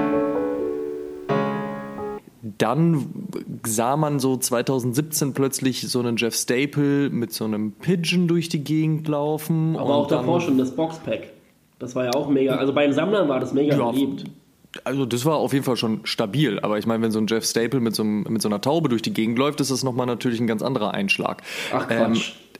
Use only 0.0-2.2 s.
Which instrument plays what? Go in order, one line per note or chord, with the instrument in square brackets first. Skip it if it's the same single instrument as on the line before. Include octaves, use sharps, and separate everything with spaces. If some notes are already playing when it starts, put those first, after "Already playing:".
Already playing: [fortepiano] D3 A3 C#4
[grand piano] A4 C#5
G#4 B4
F#4 A4
[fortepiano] C#3 G#3 C#4
[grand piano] G#4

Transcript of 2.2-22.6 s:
dann sah man so 2017 plötzlich so einen Jeff Staple mit so einem Pigeon durch die Gegend laufen. Aber auch davor schon das Boxpack. Das war ja auch mega. Also bei den Sammlern war das mega Ja, beliebt. Also das war auf jeden Fall schon stabil, aber ich meine, wenn so ein Jeff Staple mit so, einem, mit so einer Taube durch die Gegend läuft, ist das nochmal natürlich ein ganz anderer Einschlag. Ach Quatsch.